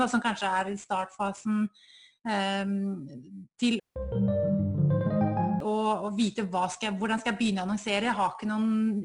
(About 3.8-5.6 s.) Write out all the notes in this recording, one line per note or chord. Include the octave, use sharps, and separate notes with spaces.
C2 C5
A#2 G3 A#4
G2 D5
D#3 G3
G2
D3 F3
G#2 C5
C5
D#3 G#3 D#5
G#2 G5
F3 G#3 G#5